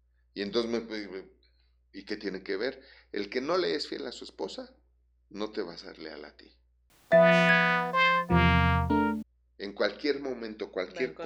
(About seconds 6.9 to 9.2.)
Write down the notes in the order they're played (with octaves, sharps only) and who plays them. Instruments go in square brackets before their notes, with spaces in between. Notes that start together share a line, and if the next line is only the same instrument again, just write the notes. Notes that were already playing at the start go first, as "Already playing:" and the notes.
[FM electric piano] F3 A6 [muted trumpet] B3 [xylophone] E5
[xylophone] G#6
[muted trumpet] C5
[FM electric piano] E2 C3 F3 [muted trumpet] A#3
[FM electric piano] A3 D4 [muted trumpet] A#4